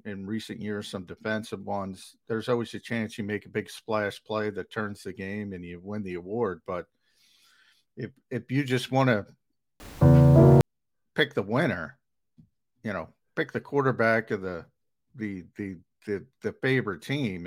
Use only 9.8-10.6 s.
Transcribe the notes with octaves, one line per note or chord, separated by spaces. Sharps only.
E2 C#3
B2 A#3 E4